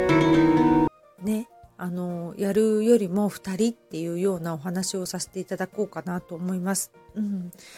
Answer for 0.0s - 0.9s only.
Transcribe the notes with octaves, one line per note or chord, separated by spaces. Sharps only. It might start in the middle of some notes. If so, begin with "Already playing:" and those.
Already playing: F#3 B3 F#4 C#5
D#3 E4
E4
E3 D#4
B3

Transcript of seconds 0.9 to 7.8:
ね、あの、やるよりも二人っていうようなお話をさせていただこうかなと思います。うん。